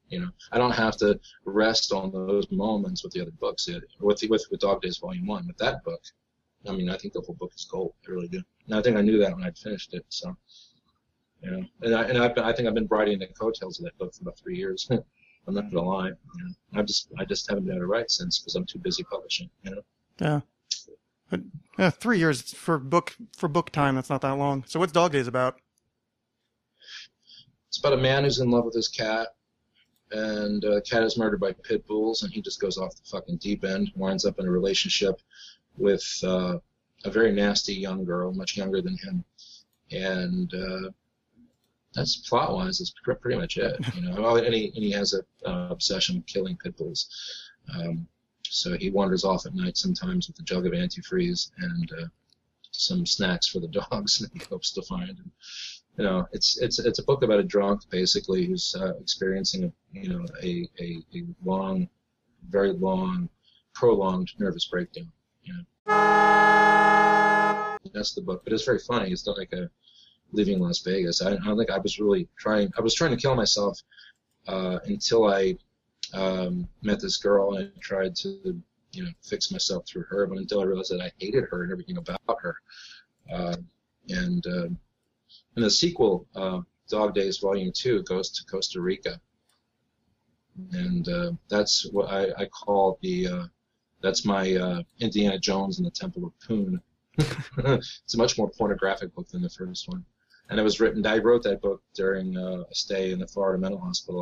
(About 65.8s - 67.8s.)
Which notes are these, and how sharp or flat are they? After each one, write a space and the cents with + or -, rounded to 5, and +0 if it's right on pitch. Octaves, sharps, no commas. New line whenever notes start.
E3 -35 G#3 -25 G#4 +40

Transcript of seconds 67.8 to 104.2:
that's the book. But it's very funny. It's not like a leaving Las Vegas. I, I don't think I was really trying. I was trying to kill myself uh, until I um, met this girl and tried to you know fix myself through her. But until I realized that I hated her and everything about her. Uh, and uh, and the sequel. Uh, Dog Days Volume Two goes to Costa Rica, and uh, that's what I, I call the uh, that's my uh, Indiana Jones and the Temple of Poon it's a much more pornographic book than the first one. And it was written. I wrote that book during uh, a stay in the Florida Mental Hospital.